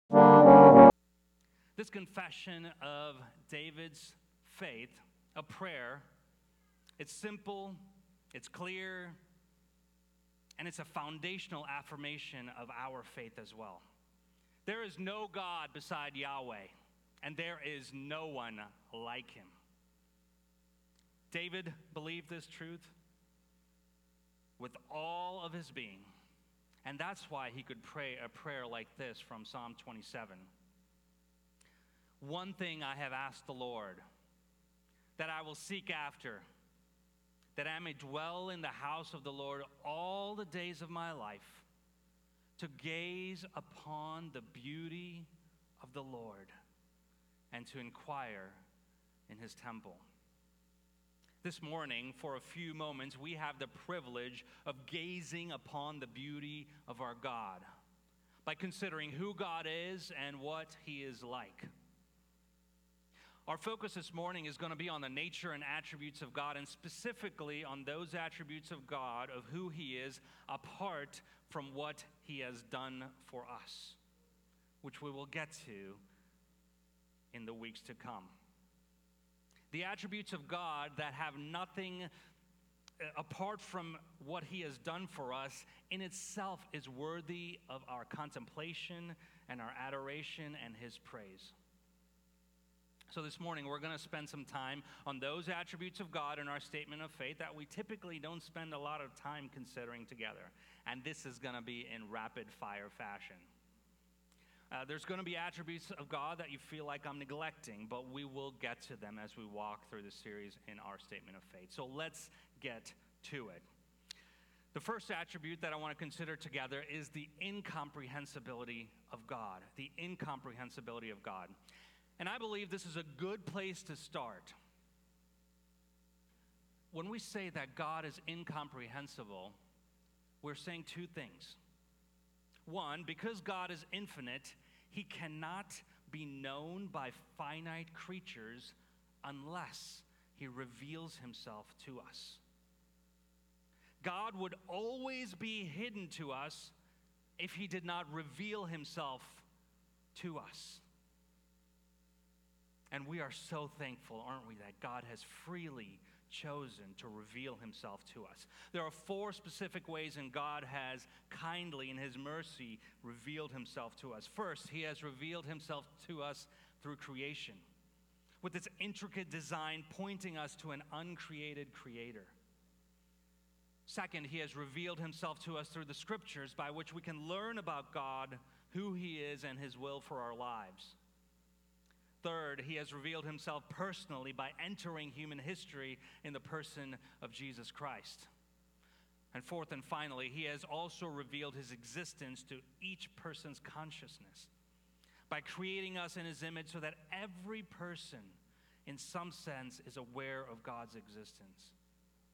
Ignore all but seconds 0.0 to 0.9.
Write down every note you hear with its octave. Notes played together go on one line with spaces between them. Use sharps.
D3 G3 A#3 D4
D3 G3 A#3 C#4
A#2 G3 A#3 C#4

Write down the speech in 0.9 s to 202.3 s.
This confession of David's faith, a prayer, it's simple, it's clear, and it's a foundational affirmation of our faith as well. There is no God beside Yahweh and there is no one like him. David believed this truth with all of his being, and that's why he could pray a prayer like this from Psalm 27. One thing I have asked the Lord that I will seek after, that I may dwell in the house of the Lord all the days of my life, to gaze upon the beauty of the Lord and to inquire in his temple. This morning, for a few moments, we have the privilege of gazing upon the beauty of our God by considering who God is and what he is like. Our focus this morning is going to be on the nature and attributes of God, and specifically on those attributes of God of who He is apart from what He has done for us, which we will get to in the weeks to come. The attributes of God that have nothing uh, apart from what he has done for us, in itself is worthy of our contemplation and our adoration and his praise. So, this morning, we're going to spend some time on those attributes of God in our statement of faith that we typically don't spend a lot of time considering together. And this is going to be in rapid fire fashion. Uh, there's going to be attributes of God that you feel like I'm neglecting, but we will get to them as we walk through the series in our statement of faith. So let's get to it. The first attribute that I want to consider together is the incomprehensibility of God. The incomprehensibility of God. And I believe this is a good place to start. When we say that God is incomprehensible, we're saying two things. One, because God is infinite, he cannot be known by finite creatures unless he reveals himself to us. God would always be hidden to us if he did not reveal himself to us. And we are so thankful, aren't we, that God has freely chosen to reveal himself to us. There are four specific ways in God has kindly in his mercy revealed himself to us. First, he has revealed himself to us through creation, with its intricate design pointing us to an uncreated creator. Second, he has revealed himself to us through the scriptures by which we can learn about God, who he is, and his will for our lives. Third, he has revealed himself personally by entering human history in the person of Jesus Christ. And fourth and finally, he has also revealed his existence to each person's consciousness by creating us in his image so that every person, in some sense, is aware of God's existence,